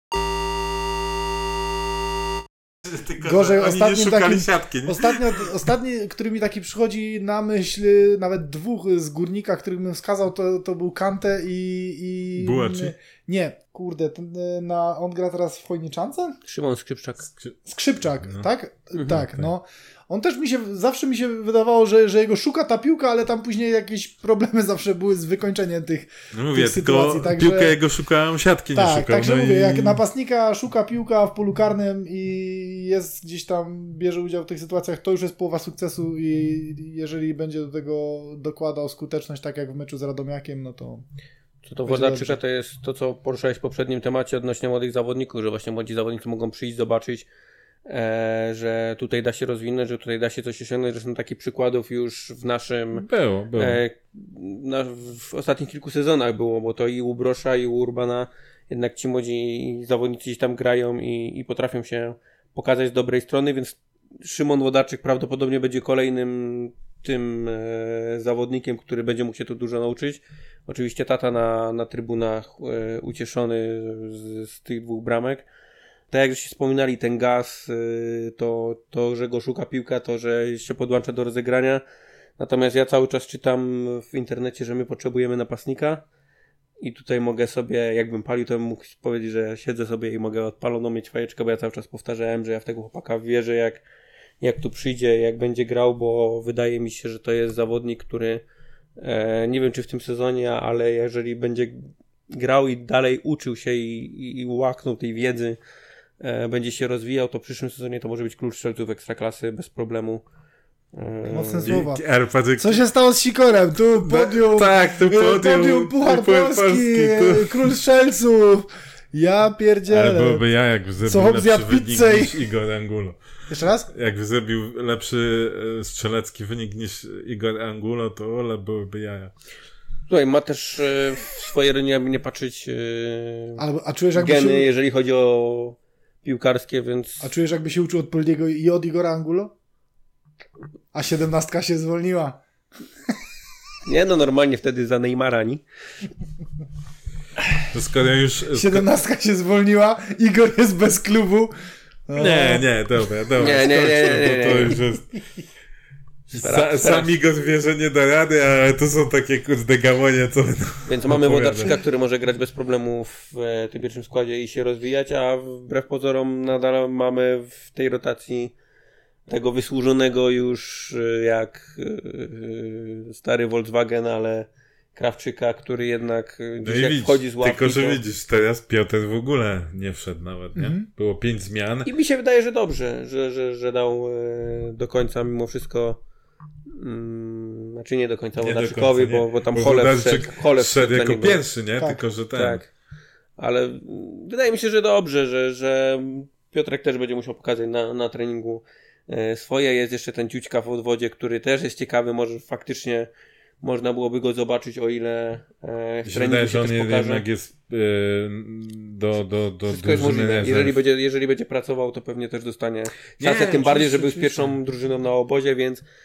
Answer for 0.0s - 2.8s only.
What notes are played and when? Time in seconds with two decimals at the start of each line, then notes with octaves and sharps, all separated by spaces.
0.12 A1 G4 A#5